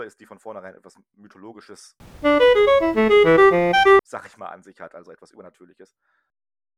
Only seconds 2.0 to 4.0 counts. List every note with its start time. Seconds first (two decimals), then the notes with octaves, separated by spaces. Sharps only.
2.24 D4
2.40 B4
2.55 G#4
2.67 C#5
2.80 E4
2.96 A3
3.09 G#4
3.25 E3
3.37 G4
3.51 F3
3.73 G5
3.85 G4